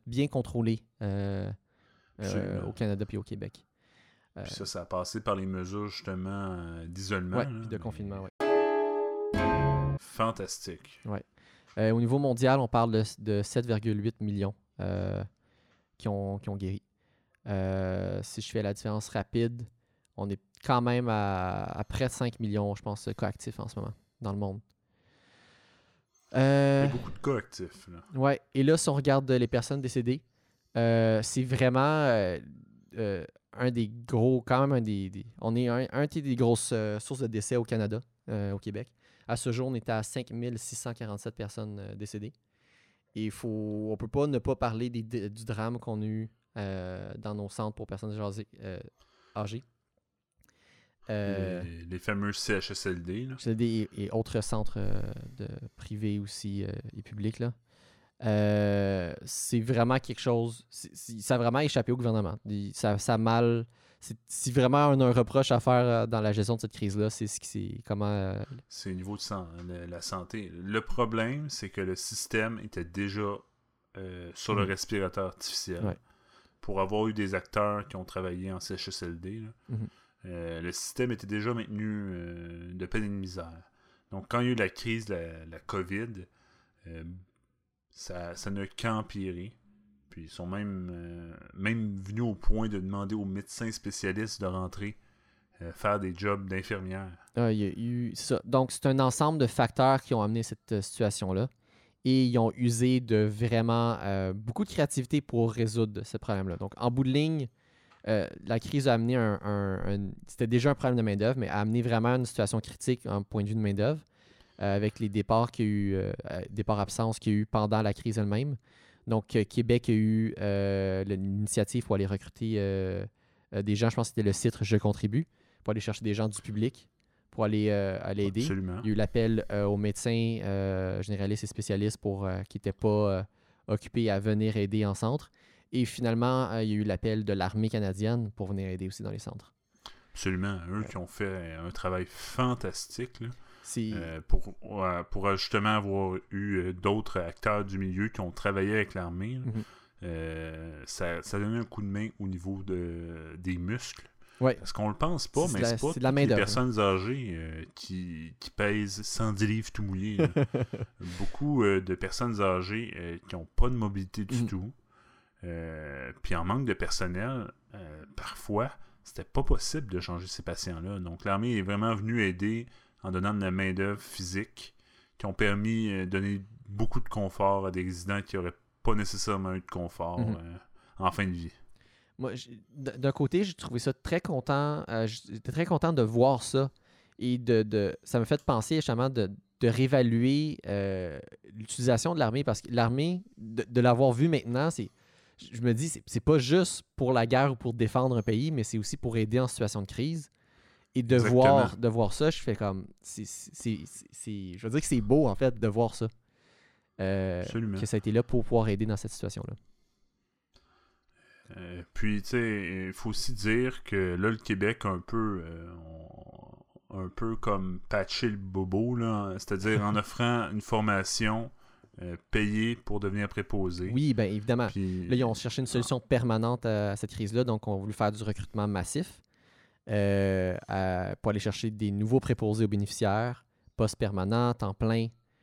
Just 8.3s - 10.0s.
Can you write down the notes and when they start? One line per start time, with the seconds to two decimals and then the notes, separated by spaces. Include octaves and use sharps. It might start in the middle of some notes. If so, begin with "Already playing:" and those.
8.40 D4 E4 G#4
9.34 F2 F3 G#3 C4 E4
9.51 E1 C#2 C#3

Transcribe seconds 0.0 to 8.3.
bien contrôlé euh, euh, au Canada puis au Québec. Euh, Puis ça, ça a passé par les mesures justement d'isolement. Ouais, puis de mais confinement, ouais.